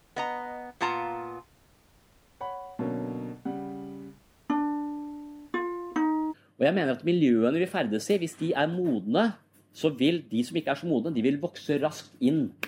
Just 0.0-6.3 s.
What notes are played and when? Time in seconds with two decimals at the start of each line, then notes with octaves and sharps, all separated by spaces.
0.16 B3 D#5 A#5
0.81 A#2 B3 F4 A5 A#5
2.40 C#5 F#5 B5
2.79 B2 D3 F#3 A#3 C#4
3.45 C#3 G3 F#5
4.50 D4
5.54 F4
5.96 D#4